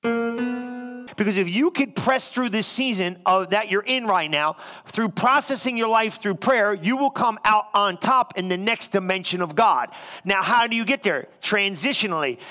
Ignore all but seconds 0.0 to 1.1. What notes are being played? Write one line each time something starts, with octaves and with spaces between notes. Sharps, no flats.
A#3
B3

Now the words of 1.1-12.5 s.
Because if you could press through this season of, that you're in right now through processing your life through prayer, you will come out on top in the next dimension of God. Now, how do you get there? Transitionally.